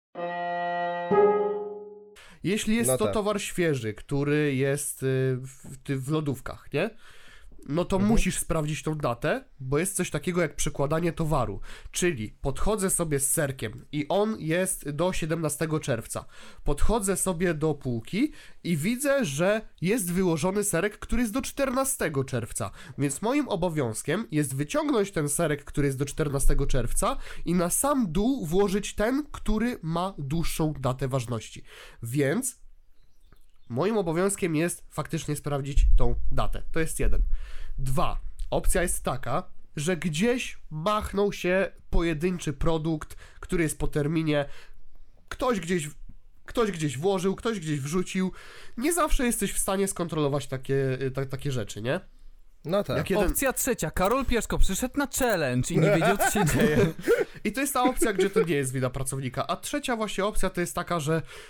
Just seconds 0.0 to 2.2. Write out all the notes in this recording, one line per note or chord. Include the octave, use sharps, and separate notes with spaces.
F3
G3 G#4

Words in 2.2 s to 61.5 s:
Jeśli jest No to tak. towar świeży, który jest y, w, ty- w lodówkach, nie? No to Mhm. musisz sprawdzić tą datę, bo jest coś takiego jak przekładanie towaru. Czyli podchodzę sobie z serkiem i on jest do 17 czerwca. Podchodzę sobie do półki i widzę, że jest wyłożony serek, który jest do 14 czerwca. Więc moim obowiązkiem jest wyciągnąć ten serek, który jest do 14 czerwca i na sam dół włożyć ten, który ma dłuższą datę ważności. Więc Moim obowiązkiem jest faktycznie sprawdzić tą datę. To jest jeden. Dwa. Opcja jest taka, że gdzieś machnął się pojedynczy produkt, który jest po terminie. Ktoś gdzieś, ktoś gdzieś włożył, ktoś gdzieś wrzucił. Nie zawsze jesteś w stanie skontrolować takie, ta, takie rzeczy, nie? No tak. Jak jeden... Opcja trzecia. Karol Pieszko przyszedł na challenge i nie wiedział, co się dzieje. I to jest ta opcja, gdzie to nie jest wina pracownika. A trzecia właśnie opcja to jest taka, że